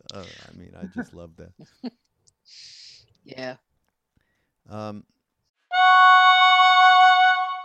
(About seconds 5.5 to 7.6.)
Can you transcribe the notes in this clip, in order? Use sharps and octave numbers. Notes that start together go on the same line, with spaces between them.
F#5 C#6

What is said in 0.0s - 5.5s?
Uh, I mean, I just love that. yeah. Um,